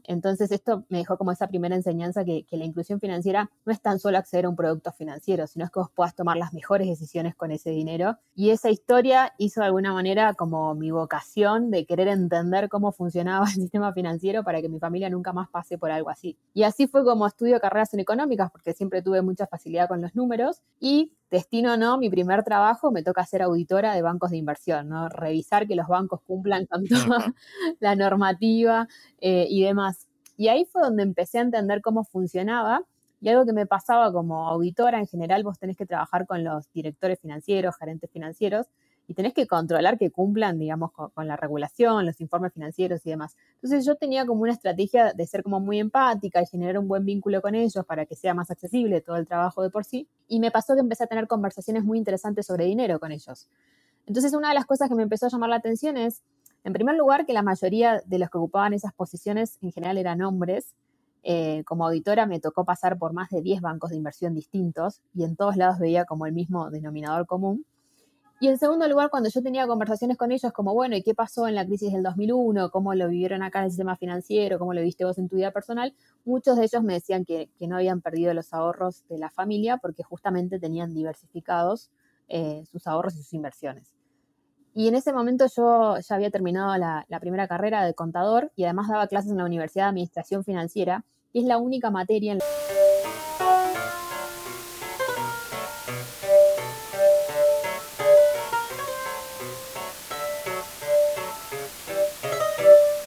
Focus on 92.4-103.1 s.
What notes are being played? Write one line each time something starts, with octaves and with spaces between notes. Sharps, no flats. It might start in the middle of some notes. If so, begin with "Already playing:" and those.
Already playing: D4
G3
A2 D#4
F#3 A3 F#4
E4
A2 F4
F#3 A3
B2
F#3 A3
C5
B4
B2 A#4
F#3 A3
B2
G3
B2 A4
G3
D3
F#3 A3
D3 G#4
B4
F#3 A3 A#4
A#4
B2 C5
C#5
C5
F#3 A3
B2
F#3 A3
D3 E5
F#3 A3
D3
F#3 A3
C#3
E3 G3
C#3 D#5
E5
D#5
E3 G3 D5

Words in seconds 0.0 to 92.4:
Entonces esto me dejó como esa primera enseñanza que, que, la inclusión financiera no es tan solo acceder a un producto financiero, sino es que vos puedas tomar las mejores decisiones con ese dinero. Y esa historia hizo de alguna manera como mi vocación de querer entender cómo funcionaba el sistema financiero para que mi familia nunca más pase por algo así. Y así fue como estudio carreras en económicas, porque siempre tuve mucha facilidad con los números y destino no, mi primer trabajo me toca ser auditora de bancos de inversión, ¿no? Revisar que los bancos cumplan con toda la normativa eh, y demás. Y ahí fue donde empecé a entender cómo funcionaba. Y algo que me pasaba como auditora, en general vos tenés que trabajar con los directores financieros, gerentes financieros, y tenés que controlar que cumplan, digamos, con, la regulación, los informes financieros y demás. Entonces yo tenía como una estrategia de ser como muy empática y generar un buen vínculo con ellos para que sea más accesible todo el trabajo de por sí. Y me pasó que empecé a tener conversaciones muy interesantes sobre dinero con ellos. Entonces una de las cosas que me empezó a llamar la atención es, en primer lugar, que la mayoría de los que ocupaban esas posiciones en general eran hombres. Eh, como auditora me tocó pasar por más de 10 bancos de inversión distintos y en todos lados veía como el mismo denominador común. Y en segundo lugar, cuando yo tenía conversaciones con ellos como, bueno, ¿y qué pasó en la crisis del 2001? ¿Cómo lo vivieron acá en el sistema financiero? ¿Cómo lo viste vos en tu vida personal? Muchos de ellos me decían que, no habían perdido los ahorros de la familia porque justamente tenían diversificados eh, sus ahorros y sus inversiones. Y en ese momento yo ya había terminado la, la primera carrera de contador y además daba clases en la Universidad de Administración Financiera, y es la única materia en